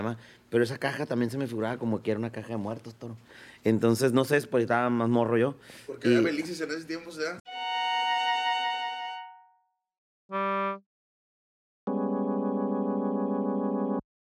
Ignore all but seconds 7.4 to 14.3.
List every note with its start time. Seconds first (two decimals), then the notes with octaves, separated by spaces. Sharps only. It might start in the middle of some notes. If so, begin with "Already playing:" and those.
7.53 F#5 A#5
10.32 G3
11.87 G3 G#3 B3 C#4